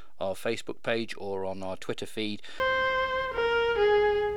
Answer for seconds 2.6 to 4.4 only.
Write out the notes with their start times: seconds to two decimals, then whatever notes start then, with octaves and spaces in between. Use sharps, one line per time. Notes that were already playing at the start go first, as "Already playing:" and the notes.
Already playing: C5
3.34 A#4
3.78 G#4